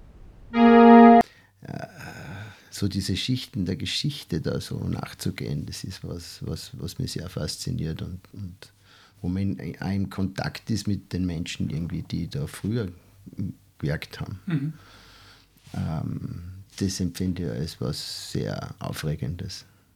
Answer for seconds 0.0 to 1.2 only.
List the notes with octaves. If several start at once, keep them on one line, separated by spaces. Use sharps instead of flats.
A#3 G#4 A#4